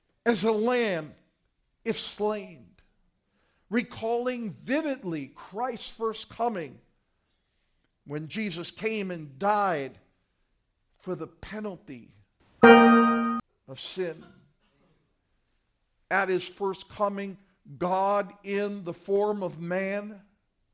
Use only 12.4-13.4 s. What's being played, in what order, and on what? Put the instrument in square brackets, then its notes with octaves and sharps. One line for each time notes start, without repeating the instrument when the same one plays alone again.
[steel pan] A#3 A#4 G5 [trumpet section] D#5 D#6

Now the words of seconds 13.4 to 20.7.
of sin. At his first coming, God in the form of man,